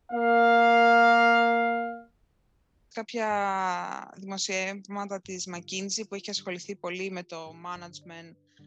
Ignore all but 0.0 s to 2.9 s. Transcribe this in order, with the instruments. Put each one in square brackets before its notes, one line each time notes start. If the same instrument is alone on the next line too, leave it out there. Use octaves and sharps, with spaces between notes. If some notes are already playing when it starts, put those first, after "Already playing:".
[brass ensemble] A#3 F5